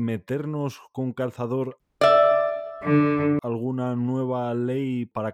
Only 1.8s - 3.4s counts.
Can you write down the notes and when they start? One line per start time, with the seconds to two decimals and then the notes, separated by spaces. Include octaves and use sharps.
2.01 D5 E5
2.84 D3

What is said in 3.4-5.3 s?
alguna nueva ley para